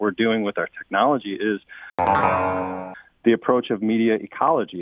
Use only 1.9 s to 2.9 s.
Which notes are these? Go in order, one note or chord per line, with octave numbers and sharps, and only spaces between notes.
F2
G2
C#3
F#2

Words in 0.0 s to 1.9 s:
we're doing with our technology is